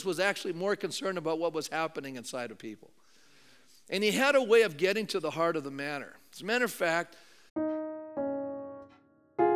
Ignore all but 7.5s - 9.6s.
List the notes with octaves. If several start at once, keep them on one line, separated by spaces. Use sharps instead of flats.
D#4
C#4
F4 G#4